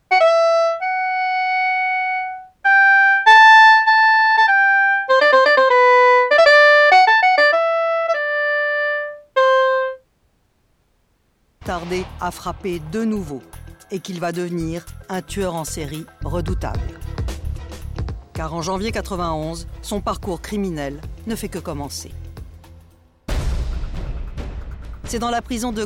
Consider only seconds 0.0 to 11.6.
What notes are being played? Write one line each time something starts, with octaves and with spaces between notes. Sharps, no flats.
F#5
E5
F#5
G5
A5
A5
A5
G5
C5
D5
C5
D5
C5
B4
D5
E5
D5
F#5
A5
F#5
D5
E5
E5
D5
C5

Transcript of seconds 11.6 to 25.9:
tarder à frapper de nouveau et qu'il va devenir un tueur en série redoutable. Car en janvier 91, son parcours criminel ne fait que commencer. C'est dans la prison de